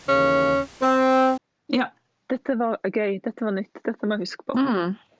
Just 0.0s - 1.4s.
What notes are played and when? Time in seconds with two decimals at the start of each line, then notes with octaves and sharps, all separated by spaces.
0.08 D#2 C#3 E3 C#4
0.81 C4